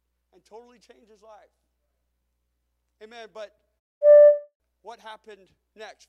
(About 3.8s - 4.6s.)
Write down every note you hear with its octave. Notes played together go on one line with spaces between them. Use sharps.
D5